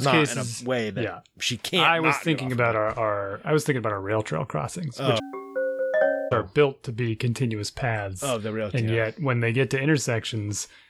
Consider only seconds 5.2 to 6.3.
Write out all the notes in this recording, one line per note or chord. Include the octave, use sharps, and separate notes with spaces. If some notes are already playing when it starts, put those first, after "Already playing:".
Already playing: C#4
G4
C5
C5
D#5
C#4 C#5